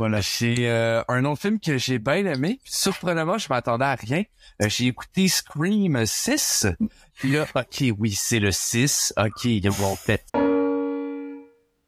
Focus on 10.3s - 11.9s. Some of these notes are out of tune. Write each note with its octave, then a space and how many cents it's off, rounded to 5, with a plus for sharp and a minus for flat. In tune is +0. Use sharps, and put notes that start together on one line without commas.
C#4 +35 A#4 +0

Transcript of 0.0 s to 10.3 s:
voilà, j'ai euh, un autre film que j'ai bien aimé. Surprenamment, je m'attendais à rien. Euh, j'ai écouté Scream 6. Puis là, ok, oui, c'est le 6. Ok, ils vont peut-être